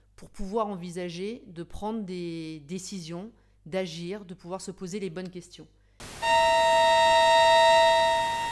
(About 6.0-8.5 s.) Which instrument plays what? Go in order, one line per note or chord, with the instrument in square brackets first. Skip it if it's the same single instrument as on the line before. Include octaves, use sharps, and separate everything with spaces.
[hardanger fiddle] E5 A#5